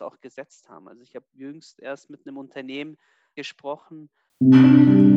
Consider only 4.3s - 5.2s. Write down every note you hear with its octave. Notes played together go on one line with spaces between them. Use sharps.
C3
D4
G3